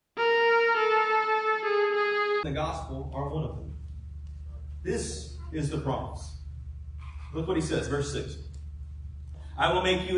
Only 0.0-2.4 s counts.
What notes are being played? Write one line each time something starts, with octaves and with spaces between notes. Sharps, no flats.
A#4
A4
G#4
G#4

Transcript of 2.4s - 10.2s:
the gospel are one of them. This is the promise. Look what he says, verse 6. I will make you